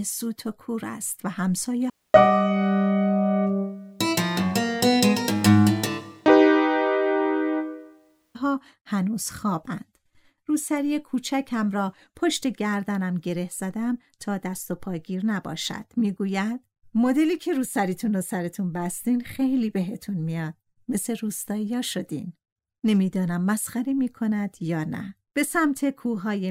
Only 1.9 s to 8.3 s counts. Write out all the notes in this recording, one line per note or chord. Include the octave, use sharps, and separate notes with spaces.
G3 D#5 F#5 D6
E4
F3
F#2
A#3
B3
G#3
A#4
G#2
G#2
A2
D3
D#4 G4 B4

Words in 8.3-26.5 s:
ها هنوز خوابند. روسری کوچکم را پشت گردنم گره زدم تا دست و پاگیر نباشد. می‌گوید مدلی که روسریتون و سرتون بستین خیلی بهتون میاد. مثل روستایی شدین. نمی‌دانم مسخره می کند یا نه. به سمت کوههای